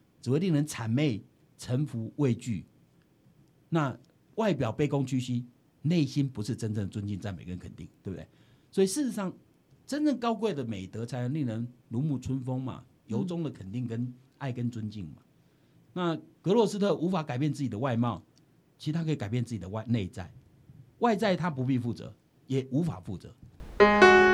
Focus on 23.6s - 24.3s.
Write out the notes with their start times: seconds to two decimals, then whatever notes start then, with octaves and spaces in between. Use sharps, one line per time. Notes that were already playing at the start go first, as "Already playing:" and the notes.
23.80 G#3
24.02 F#4